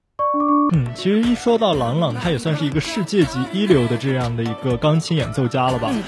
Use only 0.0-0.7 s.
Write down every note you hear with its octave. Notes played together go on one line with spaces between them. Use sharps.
D5 C#6
D4
D6
D4 C#6